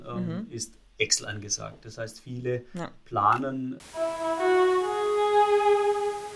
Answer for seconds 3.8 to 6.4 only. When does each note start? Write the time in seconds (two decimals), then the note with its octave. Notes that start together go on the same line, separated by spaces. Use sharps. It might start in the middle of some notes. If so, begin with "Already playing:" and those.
3.95 E4
4.38 F#4
4.83 G#4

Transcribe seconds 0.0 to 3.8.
ähm, mhm. ist Excel angesagt. Das heißt, viele ja. planen